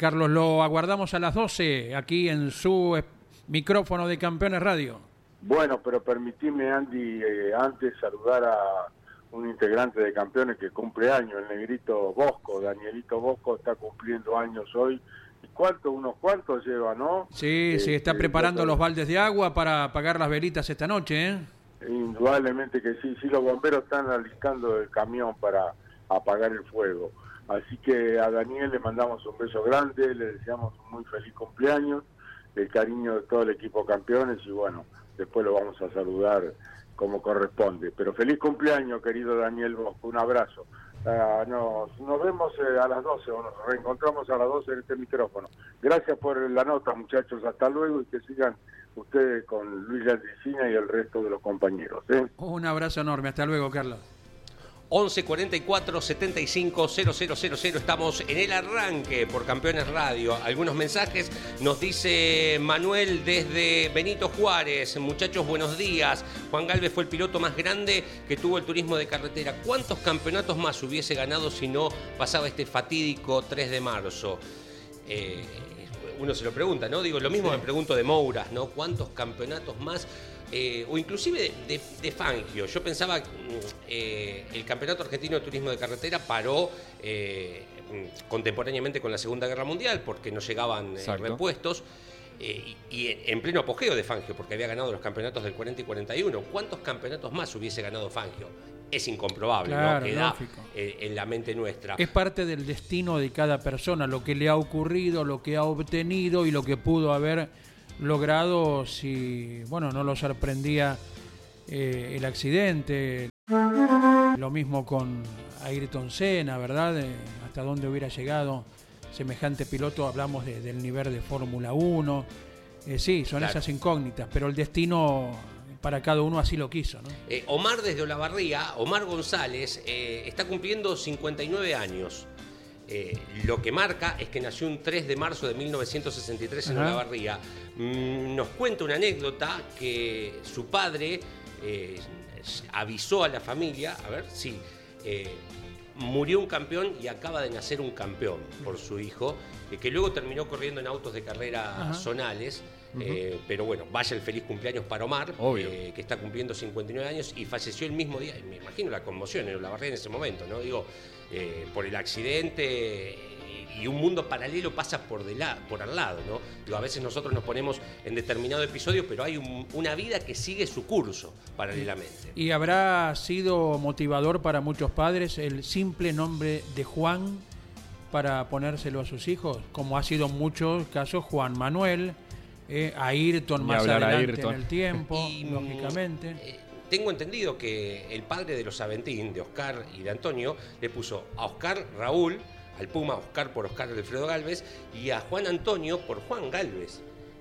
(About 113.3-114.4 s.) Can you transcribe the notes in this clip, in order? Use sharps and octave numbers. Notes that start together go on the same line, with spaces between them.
A3
C#4
C4
C4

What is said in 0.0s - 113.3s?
Carlos, lo aguardamos a las 12 aquí en su micrófono de Campeones Radio. Bueno, pero permitime, Andy, eh, antes saludar a un integrante de campeones que cumple años, el negrito Bosco, Danielito Bosco está cumpliendo años hoy. ¿Y cuánto? Unos cuantos lleva, ¿no? Sí, sí, está Este, preparando los baldes de agua para apagar las velitas esta noche, ¿eh? Indudablemente que sí, sí, los bomberos están alistando el camión para apagar el fuego. Así que a Daniel le mandamos un beso grande, le deseamos un muy feliz cumpleaños, el cariño de todo el equipo campeones y bueno, después lo vamos a saludar como corresponde. Pero feliz cumpleaños, querido Daniel Bosco, un abrazo. Ah, nos, vemos eh, a las 12 o nos reencontramos a las 12 en este micrófono. Gracias por la nota, muchachos. Hasta luego y que sigan ustedes con Luis Landricina y el resto de los compañeros. ¿eh? Un abrazo enorme, hasta luego, Carlos. 11 44 75 000. Estamos en el arranque por Campeones Radio. Algunos mensajes nos dice Manuel desde Benito Juárez. Muchachos, buenos días. Juan Galvez fue el piloto más grande que tuvo el turismo de carretera. ¿Cuántos campeonatos más hubiese ganado si no pasaba este fatídico 3 de marzo? Eh, uno se lo pregunta, ¿no? Digo, lo mismo me pregunto de Mouras, ¿no? ¿Cuántos campeonatos más? Eh, o inclusive de, de- de Fangio. Yo pensaba, mm, eh, el Campeonato Argentino de Turismo de Carretera paró eh, mm, contemporáneamente con la Segunda Guerra Mundial porque no llegaban eh, repuestos. Eh, y, y en, en pleno apogeo de Fangio, porque había ganado los campeonatos del 40 y 41. ¿Cuántos campeonatos más hubiese ganado Fangio? es incomprobable, Claro, ¿no? Queda eh, en la mente nuestra. Es parte del destino de cada persona, lo que le ha ocurrido, lo que ha obtenido y lo que pudo haber logrado si, bueno, no lo sorprendía eh, el accidente.